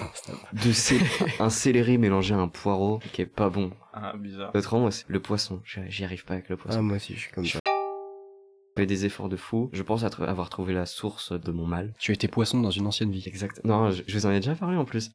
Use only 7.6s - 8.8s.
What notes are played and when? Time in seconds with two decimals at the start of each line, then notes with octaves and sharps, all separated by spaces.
7.66 G4 D#5 G5 G#5 D6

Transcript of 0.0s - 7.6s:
de cé- un céleri mélangé à un poireau qui est pas bon. Ah, bizarre. Autrement, moi, c'est le poisson. J'y arrive pas avec le Ah poisson. moi aussi je suis comme je ça.